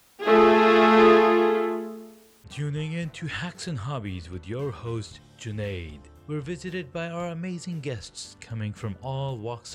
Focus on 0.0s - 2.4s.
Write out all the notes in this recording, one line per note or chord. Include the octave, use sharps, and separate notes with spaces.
A3 F4 G#4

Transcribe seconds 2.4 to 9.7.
tuning in to Hacks and Hobbies with your host, Junaid. We're visited by our amazing guests coming from all walks